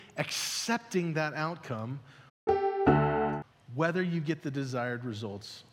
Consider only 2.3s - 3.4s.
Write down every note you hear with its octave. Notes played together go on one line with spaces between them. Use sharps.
G4 A4
D2 D3 F#4 E6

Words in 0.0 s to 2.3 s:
accepting that outcome,